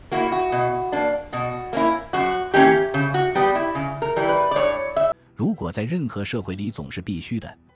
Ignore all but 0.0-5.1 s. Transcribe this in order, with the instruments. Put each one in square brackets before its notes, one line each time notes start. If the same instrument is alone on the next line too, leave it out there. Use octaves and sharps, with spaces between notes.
[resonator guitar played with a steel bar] A#3 E4 F#4
F#4
B2
A#3 D4
B2 F#4
A#3 C#4 E4
F#2 F#4
E3 A#3 C#4 G4
C#3
F#4
G3 B3 G4
E4
C#3
A#4
E3 G3
B4
D5
G2 C#5
E5